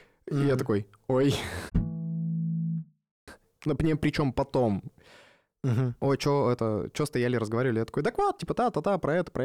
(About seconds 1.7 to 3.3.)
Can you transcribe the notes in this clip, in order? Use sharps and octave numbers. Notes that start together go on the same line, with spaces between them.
E3 A3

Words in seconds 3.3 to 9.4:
например, причем потом, мгм. ой, что это, что стояли, разговаривали, я такой, так вот, типа, та-та-та, про это, про